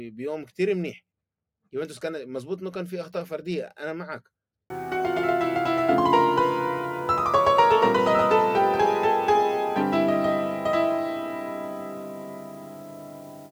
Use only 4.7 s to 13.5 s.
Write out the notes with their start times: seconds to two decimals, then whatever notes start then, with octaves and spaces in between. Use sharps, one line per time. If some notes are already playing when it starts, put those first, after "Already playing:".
Already playing: E2 C3 E3 F#4 F#5
4.92 F#4 F#5
5.05 F4 F5
5.16 F4 F5
5.23 E5
5.28 F4 F5
5.41 E4 E5
5.56 F5
5.65 E4 E5
5.78 E5
5.88 C#3 F3 A3 D4 F4 F5
5.98 C6
6.05 B5
6.13 A#4 A#5
6.37 B4 B5
7.09 E6
7.18 D#6
7.26 D6
7.34 C#5 C#6
7.46 C#5 C#6
7.58 A#4 A#5
7.70 A4 A5
7.82 A#2 G3 C4 A#4 A#5
7.94 B4 B5
8.06 D#5 D#6
8.15 E6
8.19 D#5 D#6
8.31 A4 A5
8.55 G4 G5
8.74 G5
8.79 G#4 G#5
9.03 A4 A5
9.28 G#4 G#5
9.76 G2 D3 G3 C4 G4 G5
9.92 E4 E5
10.08 D#5
10.24 D#5
10.65 D#5
10.73 E4 E5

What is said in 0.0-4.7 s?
بيوم كتير منيح. يوفنتوس كان مظبوط إنه كان في أخطاء فردية. أنا معك.